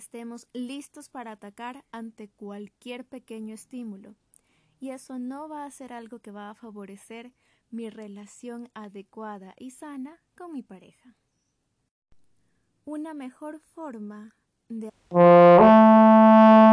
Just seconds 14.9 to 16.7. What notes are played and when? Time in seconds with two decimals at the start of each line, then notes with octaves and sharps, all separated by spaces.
15.14 F3
15.60 A3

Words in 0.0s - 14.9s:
estemos listos para atacar ante cualquier pequeño estímulo. Y eso no va a ser algo que va a favorecer mi relación adecuada y sana con mi pareja. Una mejor forma de